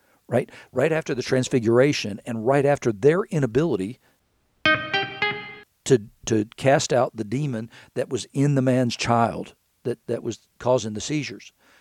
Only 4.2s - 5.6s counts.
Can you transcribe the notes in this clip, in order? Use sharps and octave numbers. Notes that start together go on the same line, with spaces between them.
D#4 D#5
G4 G5
G#4 G#5